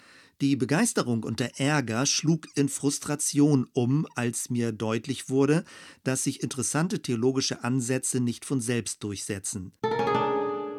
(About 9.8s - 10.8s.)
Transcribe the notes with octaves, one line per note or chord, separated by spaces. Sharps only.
A4
A#4
C#4
G#4
D4